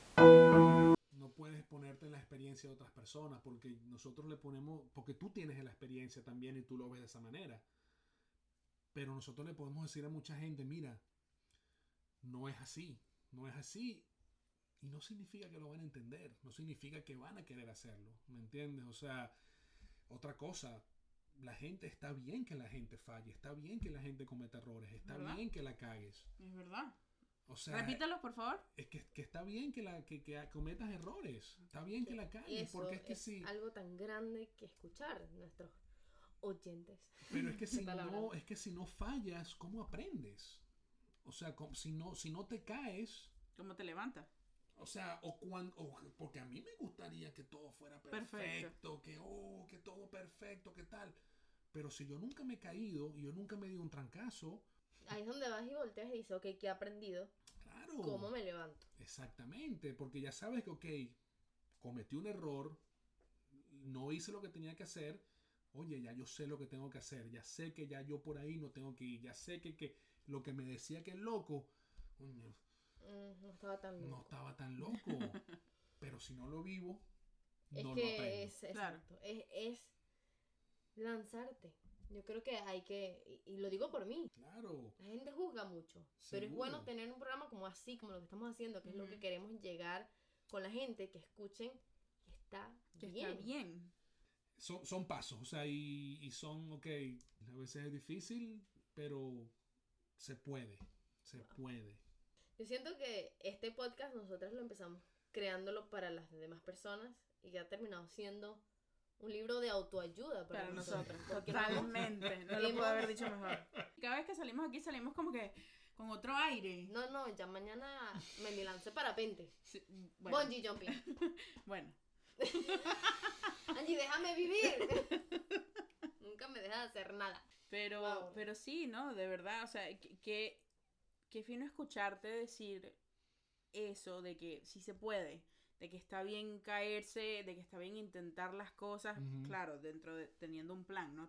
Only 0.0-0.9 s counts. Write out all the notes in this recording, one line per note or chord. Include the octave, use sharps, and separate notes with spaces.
E3 B4
E3